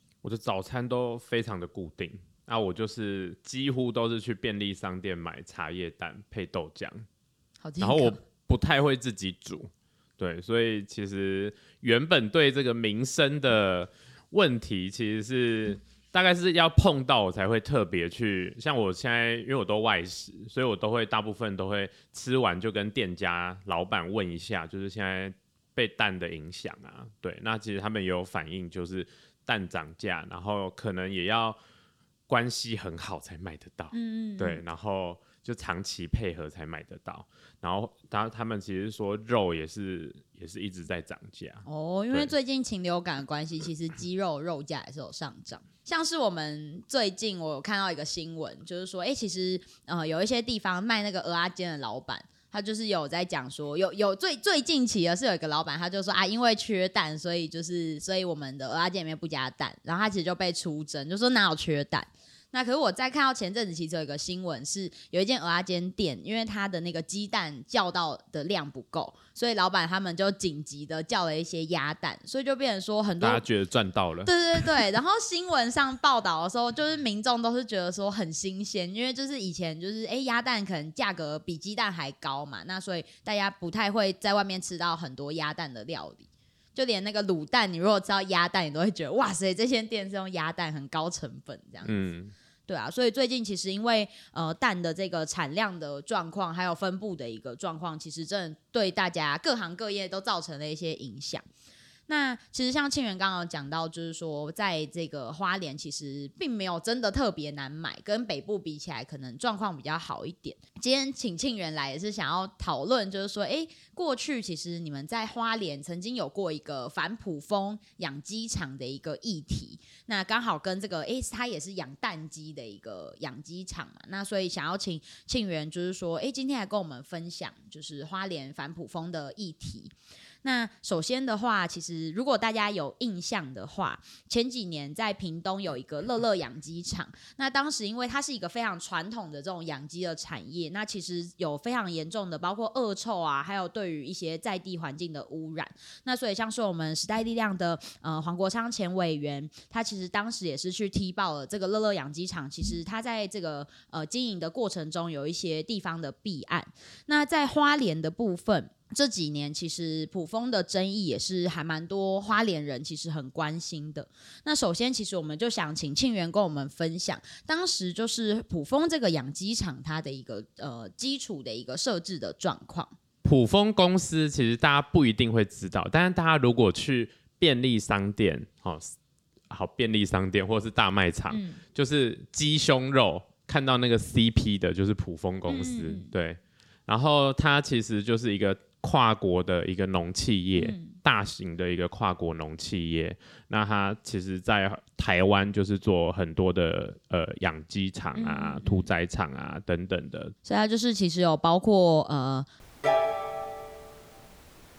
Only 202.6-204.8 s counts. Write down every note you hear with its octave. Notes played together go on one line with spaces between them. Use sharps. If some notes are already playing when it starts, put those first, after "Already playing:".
G4 A4 D5 E5 G5 G#5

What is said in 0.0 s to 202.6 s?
我的早餐都非常的固定。那我就是几乎都是去便利商店买茶叶蛋配豆浆，然后我不太会自己煮，对，所以其实原本对这个民生的问题，其实是大概是要碰到我才会特别去，像我现在因为我都外食，所以我都会大部分都会吃完就跟店家老板问一下，就是现在被蛋的影响啊，对，那其实他们也有反应，就是蛋涨价，然后可能也要。关系很好才买得到，嗯，对，然后就长期配合才买得到，然后他他们其实说肉也是也是一直在涨价哦，因为最近禽流感的关系，其实鸡肉肉价也是有上涨。像是我们最近我有看到一个新闻，就是说，哎，其实呃有一些地方卖那个鹅阿煎的老板。他就是有在讲说，有有最最近期的是有一个老板，他就说啊，因为缺蛋，所以就是所以我们的鹅阿煎里面不加蛋，然后他其实就被出征，就说哪有缺蛋。那可是我在看到前阵子其实有一个新闻，是有一间鹅阿煎店，因为它的那个鸡蛋叫到的量不够，所以老板他们就紧急的叫了一些鸭蛋，所以就变成说很多大家觉得赚到了。对对对， 然后新闻上报道的时候，就是民众都是觉得说很新鲜，因为就是以前就是哎鸭蛋可能价格比鸡蛋还高嘛，那所以大家不太会在外面吃到很多鸭蛋的料理，就连那个卤蛋，你如果知道鸭蛋，你都会觉得哇塞，这些店是用鸭蛋很高成本这样子。对啊，所以最近其实因为呃蛋的这个产量的状况，还有分布的一个状况，其实真的对大家各行各业都造成了一些影响。那其实像庆元刚刚讲到，就是说在这个花莲，其实并没有真的特别难买，跟北部比起来，可能状况比较好一点。今天请庆元来也是想要讨论，就是说，哎，过去其实你们在花莲曾经有过一个反普丰养鸡场的一个议题，那刚好跟这个，哎，它也是养蛋鸡的一个养鸡场嘛，那所以想要请庆元，就是说，哎，今天来跟我们分享，就是花莲反普丰的议题。那首先的话，其实如果大家有印象的话，前几年在屏东有一个乐乐养鸡场。那当时因为它是一个非常传统的这种养鸡的产业，那其实有非常严重的包括恶臭啊，还有对于一些在地环境的污染。那所以像是我们时代力量的呃黄国昌前委员，他其实当时也是去踢爆了这个乐乐养鸡场，其实他在这个呃经营的过程中有一些地方的弊案。那在花莲的部分。这几年其实普丰的争议也是还蛮多，花莲人其实很关心的。那首先，其实我们就想请庆元跟我们分享，当时就是普丰这个养鸡场它的一个呃基础的一个设置的状况。普丰公司其实大家不一定会知道，但是大家如果去便利商店，好，好便利商店或者是大卖场，就是鸡胸肉看到那个 CP 的，就是普丰公司，对。然后它其实就是一个。跨国的一个农企业，大型的一个跨国农企业，那它其实，在台湾就是做很多的呃养鸡场啊、屠宰场啊等等的，所以它就是其实有包括呃